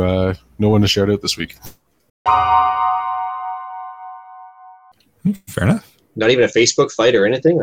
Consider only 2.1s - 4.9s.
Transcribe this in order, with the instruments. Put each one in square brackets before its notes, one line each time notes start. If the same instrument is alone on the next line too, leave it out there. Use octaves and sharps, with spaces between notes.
[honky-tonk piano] F#5 A#5 C6 D6 D#6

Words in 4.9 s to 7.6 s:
Fair enough. Not even a Facebook fight or anything.